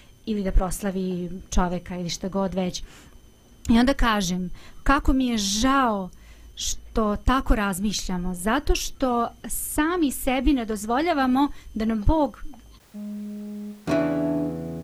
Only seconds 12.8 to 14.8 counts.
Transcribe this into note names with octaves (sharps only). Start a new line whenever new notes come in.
G#3
E2 C#3 E3 D4